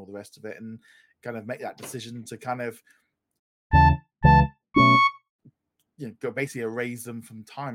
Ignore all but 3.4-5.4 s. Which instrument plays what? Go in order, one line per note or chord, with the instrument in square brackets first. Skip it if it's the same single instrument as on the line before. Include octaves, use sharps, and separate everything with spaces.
[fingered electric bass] D#2 C#3 E3 [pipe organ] A5
[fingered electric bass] C#2 C#3 E3 G#3 [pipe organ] A5
[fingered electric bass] B2 F#3 A3 C#4 [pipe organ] C#6